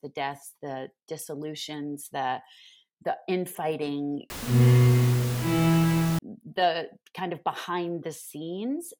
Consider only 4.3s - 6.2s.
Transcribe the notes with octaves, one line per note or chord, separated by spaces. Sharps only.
B2 A#3
E3 E4